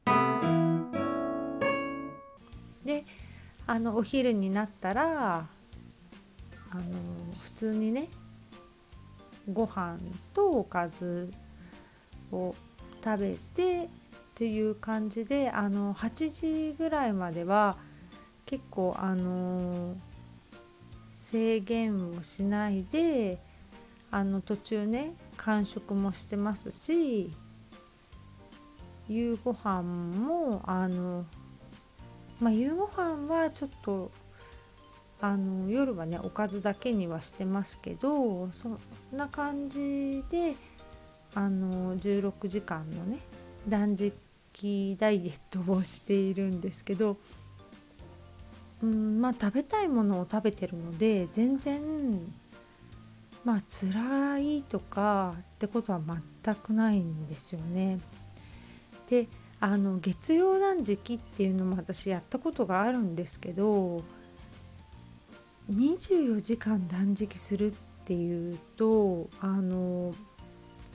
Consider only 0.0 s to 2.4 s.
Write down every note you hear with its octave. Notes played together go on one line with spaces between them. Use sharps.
C3 A3 B3
E3 E4 F5
D2 C#4 E4
C#5